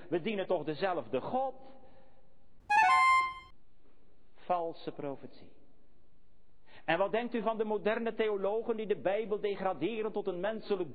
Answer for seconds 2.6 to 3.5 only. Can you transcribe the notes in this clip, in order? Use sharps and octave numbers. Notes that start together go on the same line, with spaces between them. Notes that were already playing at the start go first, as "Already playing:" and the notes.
G#5
A5
F#5
C6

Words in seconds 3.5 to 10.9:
Valse profetie. En wat denkt u van de moderne theologen die de Bijbel degraderen tot een menselijk